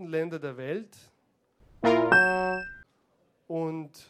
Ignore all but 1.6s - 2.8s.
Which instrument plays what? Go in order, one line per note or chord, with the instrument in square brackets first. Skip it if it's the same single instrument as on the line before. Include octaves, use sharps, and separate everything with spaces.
[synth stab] A#2 F4 A#4 [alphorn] E4
[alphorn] F#3 [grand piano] G6 [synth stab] E7